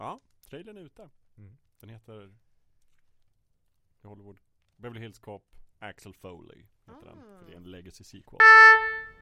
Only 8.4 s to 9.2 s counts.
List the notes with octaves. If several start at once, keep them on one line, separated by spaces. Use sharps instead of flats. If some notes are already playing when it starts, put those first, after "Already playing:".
Already playing: A4